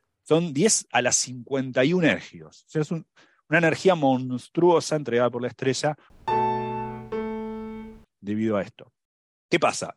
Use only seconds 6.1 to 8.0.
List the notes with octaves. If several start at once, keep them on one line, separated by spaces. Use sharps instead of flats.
B2 A3 A5
A3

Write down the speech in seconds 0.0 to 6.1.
son 10 a la 51 ergios. O sea, es un, una energía monstruosa entregada por la estrella